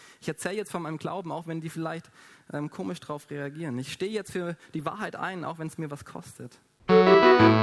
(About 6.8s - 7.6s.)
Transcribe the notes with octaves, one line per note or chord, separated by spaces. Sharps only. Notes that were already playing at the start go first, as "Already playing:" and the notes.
F#3 A4
E4 G4
B3 F#4
A2 E4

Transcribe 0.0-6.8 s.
ich erzähle jetzt von meinem Glauben, auch wenn die vielleicht ähm, komisch darauf reagieren. Ich stehe jetzt für die Wahrheit ein, auch wenn es mir was kostet.